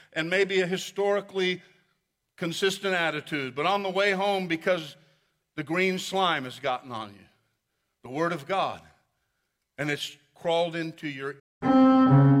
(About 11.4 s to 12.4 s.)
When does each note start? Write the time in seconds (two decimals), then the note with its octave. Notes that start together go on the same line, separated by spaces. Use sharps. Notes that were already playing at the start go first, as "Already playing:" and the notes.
11.63 C4
12.09 C#3